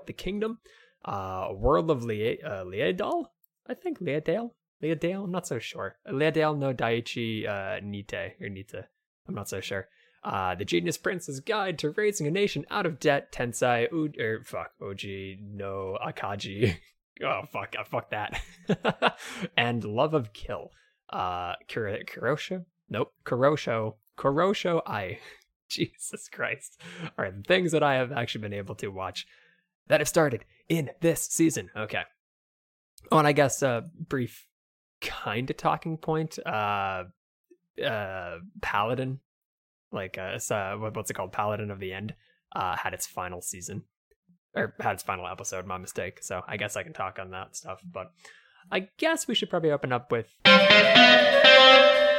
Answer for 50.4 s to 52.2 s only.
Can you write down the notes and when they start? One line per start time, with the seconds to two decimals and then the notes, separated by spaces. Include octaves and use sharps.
50.46 G3 C5
50.59 D5
50.71 G#3 D#5
50.83 E5
50.95 B3 F5
51.08 D#5
51.20 D5
51.32 C#5
51.40 D#5
51.44 C4 D5
51.57 C5
51.69 C#5
51.82 D5
51.94 D5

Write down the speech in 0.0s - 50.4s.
the kingdom. Uh, world of Le- uh, I think Leadale. Leadale? I'm not so sure. Leadale no Daichi uh, Nite, or Nita. I'm not so sure. Uh, the Genius Prince's Guide to Raising a Nation Out of Debt, Tensai, U- er, fuck, Oji no Akaji. oh, fuck, uh, fuck that. and Love of Kill. Uh, Kuro- Kurosho? Nope, Kurosho. Kurosho I. Jesus Christ. Are the things that I have actually been able to watch that have started in this season. Okay. Oh, and I guess a brief kind of talking point. Uh, uh, Paladin, like uh, uh, what's it called? Paladin of the End, uh, had its final season or had its final episode. My mistake. So I guess I can talk on that stuff. But I guess we should probably open up with